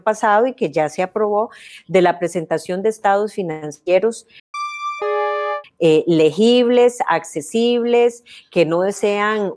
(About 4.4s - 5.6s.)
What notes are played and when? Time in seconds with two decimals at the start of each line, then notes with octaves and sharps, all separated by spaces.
4.54 D6
5.02 G#4 D5